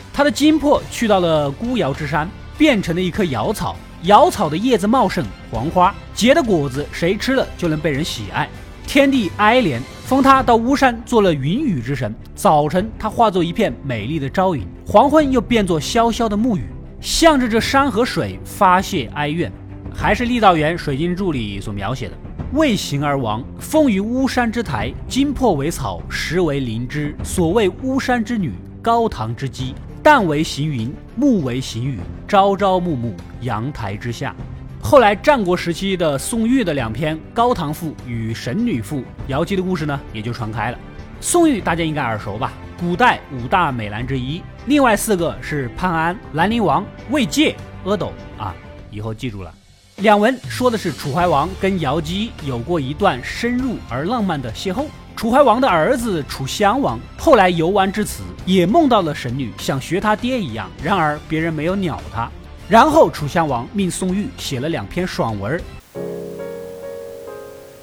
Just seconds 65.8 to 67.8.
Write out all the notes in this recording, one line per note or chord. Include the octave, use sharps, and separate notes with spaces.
F2 C#3 F3 G#3 A#4 C#5
A#4 C#5
A#4 C#5
G#4 C5